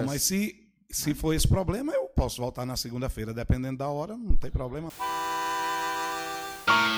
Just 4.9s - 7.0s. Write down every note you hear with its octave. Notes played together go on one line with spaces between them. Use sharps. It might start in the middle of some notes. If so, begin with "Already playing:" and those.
E3 G4 B5
A2 A#4 A#5 C#6 F6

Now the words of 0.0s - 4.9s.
Bom, mas se, se for esse problema, eu posso voltar na segunda-feira, dependendo da hora, não tem problema